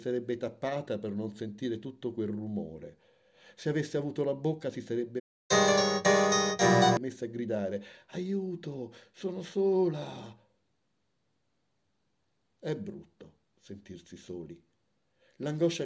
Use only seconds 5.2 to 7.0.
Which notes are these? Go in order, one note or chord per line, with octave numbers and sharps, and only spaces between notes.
G2 D#3 G#3 C5
D5
C#5
G2 D#3 G#3 D5
D#5
B1 A#2 G3 A#3
F#5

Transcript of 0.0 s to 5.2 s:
sarebbe tappata per non sentire tutto quel rumore. Se avesse avuto la bocca si sarebbe